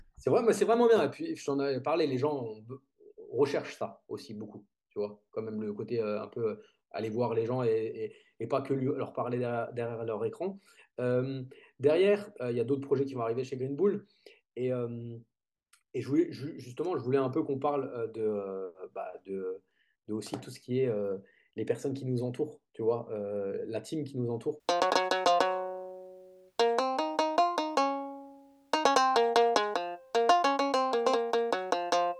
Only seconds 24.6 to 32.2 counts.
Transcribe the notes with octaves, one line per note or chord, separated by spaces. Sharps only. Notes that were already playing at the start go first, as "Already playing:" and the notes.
F3
F#3
G#3
F#3
F#3
F3
F#3
A#3
C4
D#4
D#4
F4
D#4
C#4
D#4
C#4
C4
A#3
A#3
G#3
F3
A#3
F4
C#4
C#4
C4
A#3
C4
A#3
A#3
F#3
F3
F3